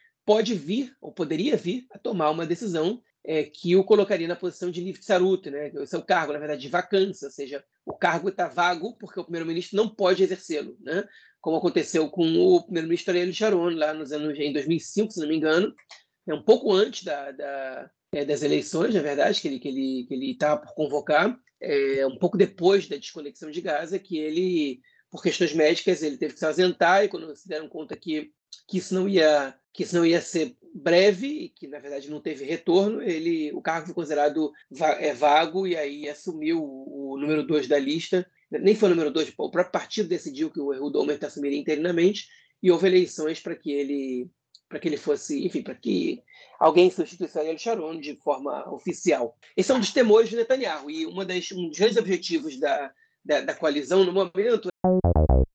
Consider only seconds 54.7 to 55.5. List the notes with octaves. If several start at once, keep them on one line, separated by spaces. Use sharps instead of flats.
F#3
F2
D#2
C2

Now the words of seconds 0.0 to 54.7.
pode vir, ou poderia vir, a tomar uma decisão é, que o colocaria na posição de Niftsarut, né? o seu cargo, na verdade, de vacância, ou seja, o cargo está vago porque o primeiro-ministro não pode exercê-lo, né? como aconteceu com o primeiro-ministro Ariel Sharon, lá nos anos, em 2005, se não me engano, é um pouco antes da, da, é, das eleições, na verdade, que ele que ele que ele está por convocar, é, um pouco depois da desconexão de Gaza, que ele, por questões médicas, ele teve que se ausentar e quando se deram conta que que isso não ia que isso não ia ser breve e que na verdade não teve retorno, ele o cargo foi considerado é, vago e aí assumiu o, o número dois da lista. Nem foi o número dois, o próprio partido decidiu que o Ehud Olmert assumiria interinamente e houve eleições para que ele para que ele fosse, enfim, para que alguém substituísse Ariel Sharon de forma oficial. Esse é um dos temores de Netanyahu e uma das, um dos grandes objetivos da, da, da, coalizão no momento